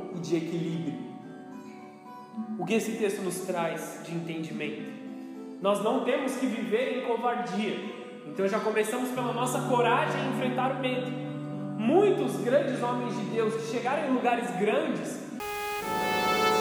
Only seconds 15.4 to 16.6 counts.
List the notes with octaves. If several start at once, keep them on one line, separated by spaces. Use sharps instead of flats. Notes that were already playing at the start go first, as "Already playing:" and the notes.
Already playing: G#4
A1 G#2 F#3 B3 D4 A4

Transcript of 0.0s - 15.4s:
e de equilíbrio. O que esse texto nos traz de entendimento? Nós não temos que viver em covardia. Então já começamos pela nossa coragem em enfrentar o medo. Muitos grandes homens de Deus que chegaram em lugares grandes